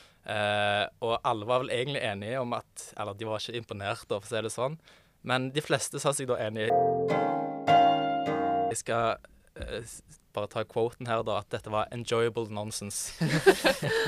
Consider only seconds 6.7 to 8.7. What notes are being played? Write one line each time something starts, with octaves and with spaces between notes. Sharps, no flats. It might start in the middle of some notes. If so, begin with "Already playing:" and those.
Already playing: F2 C3 F3 A#3 D#4
D#3 G#3 C#4 F4
D#3 G#3 C#4 F4 F5
F#2 D#3 G#3 D#4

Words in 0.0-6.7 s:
Eh, og alle var vel egentlig enige om at Eller de var ikke imponert, da, for å si det sånn. Men de fleste sa seg da enige.